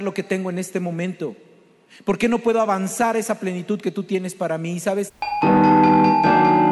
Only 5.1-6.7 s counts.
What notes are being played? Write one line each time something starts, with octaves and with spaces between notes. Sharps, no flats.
G#5
D#3 G3 B3 D#4 A5
A5
G#5
G#5
D#3 F#3 A#3 D4 G#5
G#5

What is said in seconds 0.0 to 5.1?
lo que tengo en este momento? ¿Por qué no puedo avanzar esa plenitud que tú tienes para mí? Y sabes,